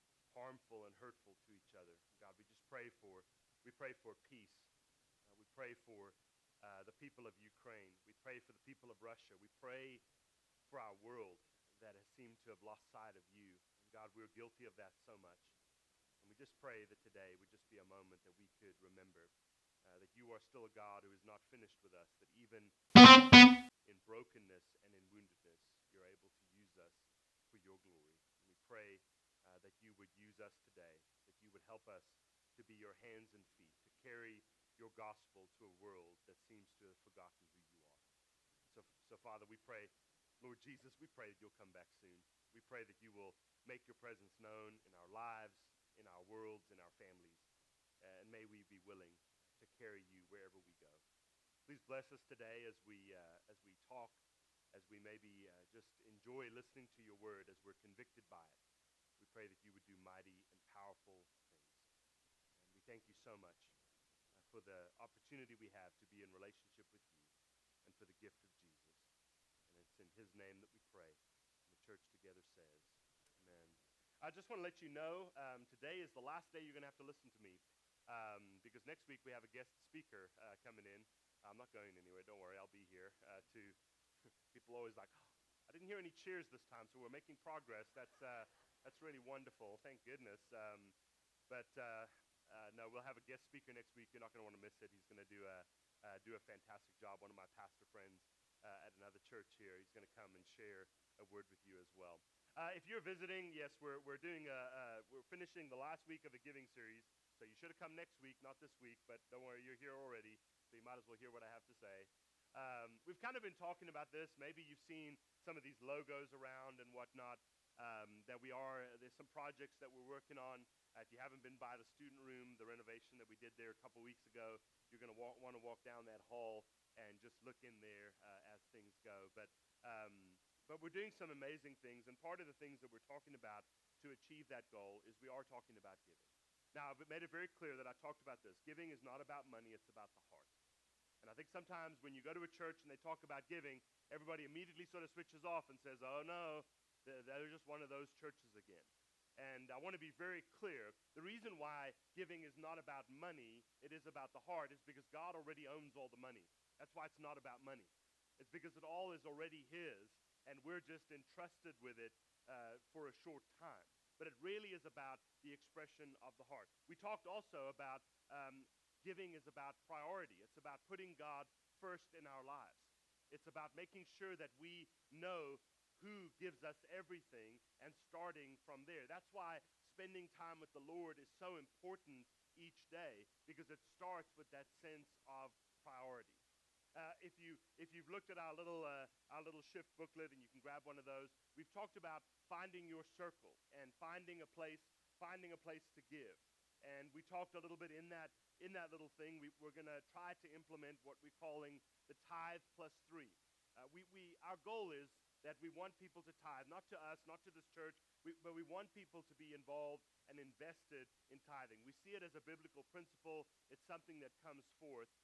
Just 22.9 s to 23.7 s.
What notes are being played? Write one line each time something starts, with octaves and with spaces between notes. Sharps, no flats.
B3
C4
B3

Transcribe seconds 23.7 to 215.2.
in brokenness and in woundedness, you're able to use us for your glory. And we pray uh, that you would use us today, that you would help us to be your hands and feet, to carry your gospel to a world that seems to have forgotten who you are. So, so Father, we pray, Lord Jesus, we pray that you'll come back soon. We pray that you will make your presence known in our lives, in our worlds, in our families. And may we be willing to carry you wherever we go. Please bless us today as we, uh, as we talk, as we maybe uh, just enjoy listening to your word, as we're convicted by it. We pray that you would do mighty and powerful things. And we thank you so much uh, for the opportunity we have to be in relationship with you and for the gift of Jesus. And it's in his name that we pray. And the church together says, Amen. I just want to let you know um, today is the last day you're going to have to listen to me um, because next week we have a guest speaker uh, coming in. I'm not going anywhere. Don't worry, I'll be here. Uh, to people always like, oh, I didn't hear any cheers this time, so we're making progress. That's uh, that's really wonderful. Thank goodness. Um, but uh, uh, no, we'll have a guest speaker next week. You're not going to want to miss it. He's going to do a uh, do a fantastic job. One of my pastor friends at another church here. He's going to come and share a word with you as well. if you're visiting, yes, we're we're doing a, we're finishing the last week of a giving series. So you should have come next week, not this week, but don't worry, you're here already, so you might as well hear what I have to say. Um, we've kind of been talking about this. Maybe you've seen some of these logos around and whatnot. Um, that we are, there's some projects that we're working on. Uh, if you haven't been by the student room, the renovation that we did there a couple weeks ago, you're going to want to walk down that hall and just look in there uh, as things go. But, um, but we're doing some amazing things, and part of the things that we're talking about to achieve that goal is we are talking about giving. Now, I've made it very clear that I talked about this. Giving is not about money, it's about the heart. And I think sometimes when you go to a church and they talk about giving, everybody immediately sort of switches off and says, oh no, they're just one of those churches again. And I want to be very clear. The reason why giving is not about money, it is about the heart, is because God already owns all the money. That's why it's not about money. It's because it all is already His, and we're just entrusted with it uh, for a short time but it really is about the expression of the heart. We talked also about um, giving is about priority, it's about putting God first in our lives. It's about making sure that we know who gives us everything and starting from there. That's why spending time with the Lord is so important each day because it starts with that sense of priority. Uh, if, you, if you've looked at our little, uh, our little shift booklet and you can grab one of those, we've talked about finding your circle and finding a place, finding a place to give. And we talked a little bit in that, in that little thing. We, are going to try to implement what we're calling the tithe plus three. Uh, we, we, our goal is that we want people to tithe, not to us, not to this church, we, but we want people to be involved and invested in tithing. We see it as a biblical principle. It's something that comes forth.